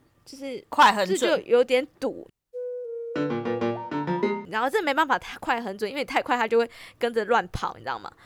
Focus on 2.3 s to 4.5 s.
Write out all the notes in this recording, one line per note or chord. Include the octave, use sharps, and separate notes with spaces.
B4
A#4
D3 B4
A#2
A#2 B4
A#2 D5
A#5
D3 A#5
F3 A#5
B5
G#3 A#5